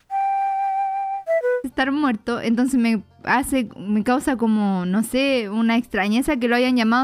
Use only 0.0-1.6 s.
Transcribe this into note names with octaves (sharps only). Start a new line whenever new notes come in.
G5
E5
B4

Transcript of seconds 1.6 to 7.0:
estar muerto. Entonces me hace, me causa como, no sé, una extrañeza que lo hayan llamado